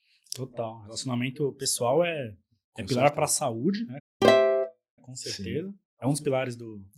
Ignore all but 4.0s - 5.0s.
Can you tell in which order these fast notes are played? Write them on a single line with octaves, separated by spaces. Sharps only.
G4 C5 E5